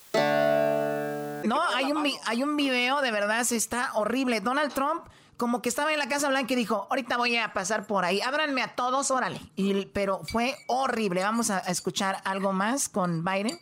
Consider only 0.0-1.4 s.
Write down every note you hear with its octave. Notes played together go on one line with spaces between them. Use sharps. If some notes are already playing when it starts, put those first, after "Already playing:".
D3 A3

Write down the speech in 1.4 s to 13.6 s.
No, hay un, hay un video, de verdad, se está horrible. Donald Trump como que estaba en la Casa Blanca y dijo, ahorita voy a pasar por ahí, ábranme a todos, órale. Y, pero fue horrible. Vamos a, escuchar algo más con Biden.